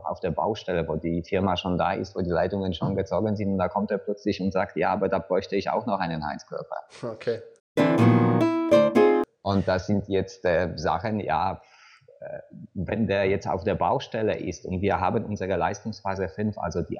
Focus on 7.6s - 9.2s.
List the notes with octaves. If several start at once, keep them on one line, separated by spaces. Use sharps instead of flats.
D3 E3 C4 D4 B4
A#2 D3 D#3 F3 F#3 B3
E4
D2 B2 C5 D5
C4 D#4 F4 G#4 C5